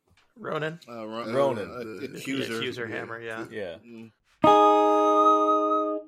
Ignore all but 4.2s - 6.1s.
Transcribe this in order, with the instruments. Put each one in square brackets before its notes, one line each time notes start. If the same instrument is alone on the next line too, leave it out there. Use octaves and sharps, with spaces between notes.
[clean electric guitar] D#4 G#4 [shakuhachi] D#6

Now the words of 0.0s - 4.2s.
Ronan, Uh, Ron, Ronan. uh, The- the accuser. accuser hammer, yeah. Yeah, Mm.